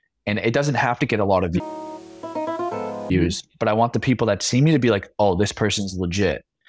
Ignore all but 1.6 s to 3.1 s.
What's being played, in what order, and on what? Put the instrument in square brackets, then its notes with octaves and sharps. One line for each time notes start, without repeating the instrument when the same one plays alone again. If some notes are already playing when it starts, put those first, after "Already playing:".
Already playing: [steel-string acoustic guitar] A2 F#3 D#4
E4
D#4
E4
F4
G#2 F3 G#3 B3 A4